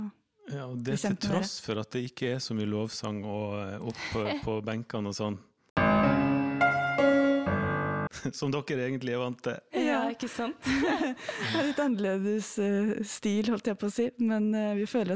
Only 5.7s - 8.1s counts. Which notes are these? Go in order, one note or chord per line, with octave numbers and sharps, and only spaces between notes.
G#1
C#3
F5
C#4
G1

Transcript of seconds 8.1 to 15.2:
som dere egentlig er vant til. Ja, ikke sant? det er litt annerledes uh, stil, holdt jeg på å si, men uh, vi føler